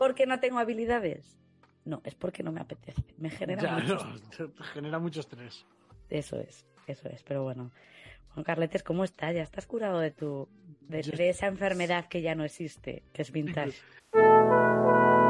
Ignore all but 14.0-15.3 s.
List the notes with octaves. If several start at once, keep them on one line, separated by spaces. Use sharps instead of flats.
E2 B2 A3 A4
B4
B4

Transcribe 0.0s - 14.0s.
¿Porque no tengo habilidades? No, es porque no me apetece. Me genera Ya, mucho no, te- te genera mucho estrés. Eso es, eso es, pero bueno. Juan Carletes, ¿cómo estás? ¿Ya estás curado de tu, de, esa enfermedad que ya no existe, que es vintage?